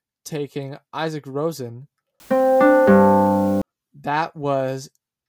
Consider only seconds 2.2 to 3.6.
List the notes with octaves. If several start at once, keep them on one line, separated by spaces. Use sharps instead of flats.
C4
D4
G2